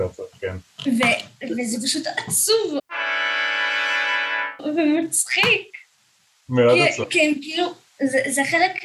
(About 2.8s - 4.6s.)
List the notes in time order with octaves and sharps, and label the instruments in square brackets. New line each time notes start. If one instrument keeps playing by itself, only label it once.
[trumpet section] A3 C#4 D4 E4 B4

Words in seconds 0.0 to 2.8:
עצוב, כן. וזה פשוט עצוב